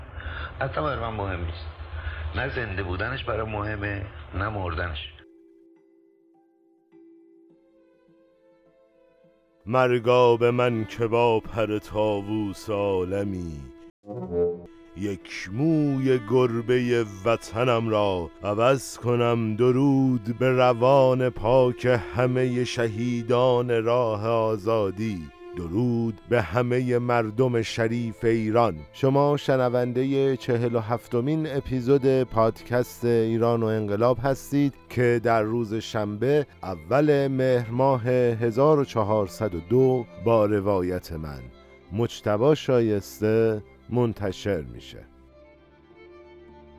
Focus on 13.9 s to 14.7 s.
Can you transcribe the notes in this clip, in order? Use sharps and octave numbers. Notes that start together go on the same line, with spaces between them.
G#2
B2
F#3
F2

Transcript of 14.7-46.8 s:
یک موی گربه وطنم را عوض کنم درود به روان پاک همه شهیدان راه آزادی. درود به همه مردم شریف ایران. شما شنونده چهل و هفتمین اپیزود پادکست ایران و انقلاب هستید که در روز شنبه اول مهر ماه 1402 با روایت من. مجتبا شایسته منتشر میشه.